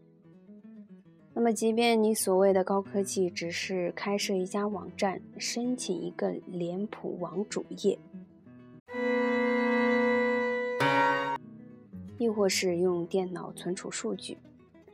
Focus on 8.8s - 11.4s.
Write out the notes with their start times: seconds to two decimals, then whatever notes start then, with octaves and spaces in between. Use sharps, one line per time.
8.92 A#3 C4 B4
10.80 C#3 A#5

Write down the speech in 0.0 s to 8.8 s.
那么，即便你所谓的高科技只是开设一家网站、申请一个脸谱网主页，